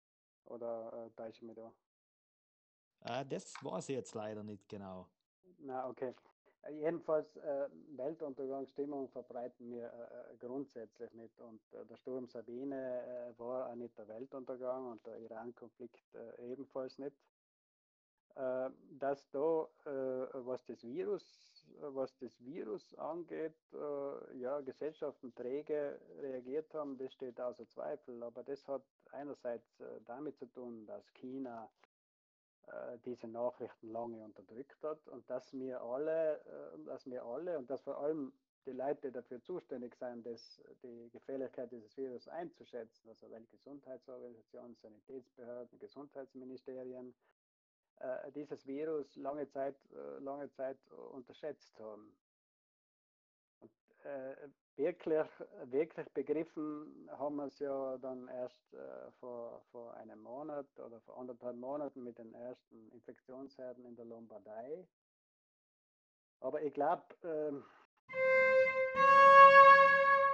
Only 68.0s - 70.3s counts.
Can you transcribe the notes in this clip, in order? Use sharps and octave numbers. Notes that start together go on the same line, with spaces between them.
C5
C#5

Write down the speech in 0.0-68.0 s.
Oder äh, da? Äh, das weiß ich jetzt leider nicht genau. Na, okay. Jedenfalls äh, Weltuntergangsstimmung verbreiten wir äh, grundsätzlich nicht. Und äh, der Sturm Sabine äh, war auch nicht der Weltuntergang und der Iran-Konflikt äh, ebenfalls nicht. Äh, dass da, äh, was das Virus, was das Virus angeht, äh, ja, Gesellschaften träge reagiert haben, das steht außer Zweifel. Aber das hat einerseits damit zu tun, dass China diese Nachrichten lange unterdrückt hat und dass wir alle, dass wir alle und dass vor allem die Leute dafür zuständig sind, das, die Gefährlichkeit dieses Virus einzuschätzen, also Weltgesundheitsorganisation, Sanitätsbehörden, Gesundheitsministerien, äh, dieses Virus lange Zeit, äh, lange Zeit unterschätzt haben. Und, äh, wirklich, wirklich begriffen haben wir es ja dann erst äh, vor, vor einem Monat oder vor anderthalb Monaten mit den ersten Infektionsherden in der Lombardei. Aber ich glaube, äh,